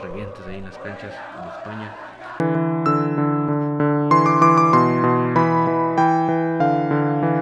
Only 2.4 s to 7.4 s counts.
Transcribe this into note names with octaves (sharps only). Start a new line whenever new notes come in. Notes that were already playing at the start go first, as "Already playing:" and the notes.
Already playing: D3 E3
E3
D3 E6
D3
D3
D3
E3 C6
D6
E3 D6
D6
B2 C6
B2
E3 B5
E3
E3 G5
E3
D3 F5
D3
E3